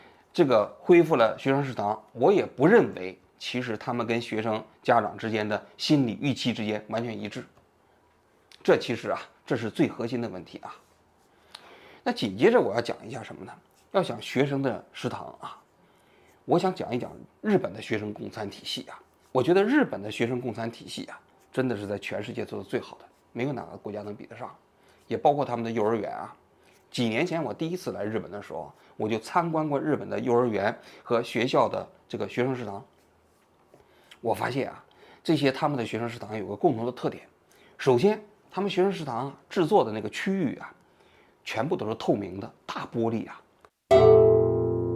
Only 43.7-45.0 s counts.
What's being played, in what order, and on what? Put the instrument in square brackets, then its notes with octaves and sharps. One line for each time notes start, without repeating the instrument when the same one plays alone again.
[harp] F2 A#2 A3 [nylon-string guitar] G4 E5 F#5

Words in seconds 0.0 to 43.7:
这个恢复了学生食堂，我也不认为，其实他们跟学生家长之间的心理预期之间完全一致。这其实啊，这是最核心的问题啊。那紧接着我要讲一下什么呢？要讲学生的食堂啊，我想讲一讲日本的学生供餐体系啊。我觉得日本的学生供餐体系啊，真的是在全世界做的最好的，没有哪个国家能比得上，也包括他们的幼儿园啊。几年前我第一次来日本的时候，我就参观过日本的幼儿园和学校的这个学生食堂。我发现啊，这些他们的学生食堂有个共同的特点，首先，他们学生食堂制作的那个区域啊，全部都是透明的大玻璃啊，